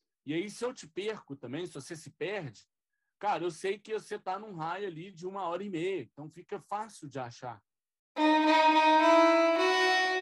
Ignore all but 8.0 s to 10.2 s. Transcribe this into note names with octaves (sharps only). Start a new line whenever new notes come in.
D#4
D#4
D#4
E4
F#4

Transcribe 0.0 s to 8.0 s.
E aí, se eu te perco também, se você se perde, cara, eu sei que você está num raio ali de uma hora e meia. Então fica fácil de achar,